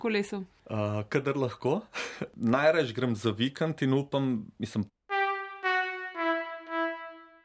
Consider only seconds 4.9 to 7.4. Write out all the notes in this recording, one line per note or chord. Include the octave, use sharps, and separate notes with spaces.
G4
F#4
E4
E4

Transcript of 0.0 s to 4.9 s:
kolesu? Uh, kadar lahko. Najraž grem za vikend in upam, mislim,